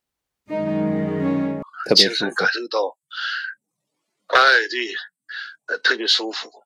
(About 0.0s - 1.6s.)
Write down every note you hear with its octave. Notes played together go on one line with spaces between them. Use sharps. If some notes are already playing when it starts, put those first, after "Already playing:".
F#2 D#3 G#3 D#4
C#4